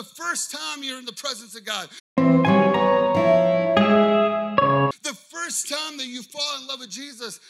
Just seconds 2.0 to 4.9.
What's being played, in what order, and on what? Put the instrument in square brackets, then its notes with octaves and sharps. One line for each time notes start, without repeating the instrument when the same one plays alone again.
[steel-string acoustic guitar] E3 [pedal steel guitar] C4
[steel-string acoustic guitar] D#3 F#3 G3 [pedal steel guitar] C#5 G#5
[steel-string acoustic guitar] B3 [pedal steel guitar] C#5 A#5
[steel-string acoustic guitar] F3 E4
[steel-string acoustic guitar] G#3 [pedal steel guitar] G#4 E5
[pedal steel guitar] C#3 C#5